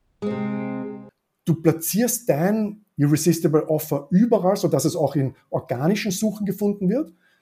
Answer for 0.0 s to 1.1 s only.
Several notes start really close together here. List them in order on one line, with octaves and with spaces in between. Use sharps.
G#3 C4 C3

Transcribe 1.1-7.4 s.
Du platzierst dein Irresistible Offer überall, so dass es auch in organischen Suchen gefunden wird